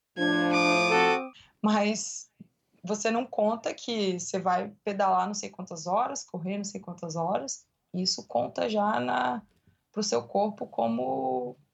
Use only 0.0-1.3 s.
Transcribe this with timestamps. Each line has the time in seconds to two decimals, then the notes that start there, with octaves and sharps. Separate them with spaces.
0.18 A2 F3 D4 G#6
0.53 D6 D#6
0.91 C4 F#4 A4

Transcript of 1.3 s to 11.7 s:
Mas você não conta que você vai pedalar não sei quantas horas, correr não sei quantas horas, isso conta já para o seu corpo como